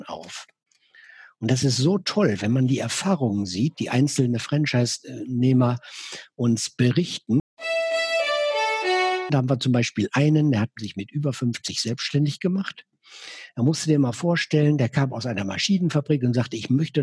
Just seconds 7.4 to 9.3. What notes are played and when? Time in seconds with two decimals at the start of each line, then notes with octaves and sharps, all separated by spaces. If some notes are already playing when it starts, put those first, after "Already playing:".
7.60 E5
7.91 E5
8.22 D5
8.53 A4
8.84 F#4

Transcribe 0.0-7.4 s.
auf. Und das ist so toll, wenn man die Erfahrungen sieht, die einzelne Franchise-Nehmer uns berichten.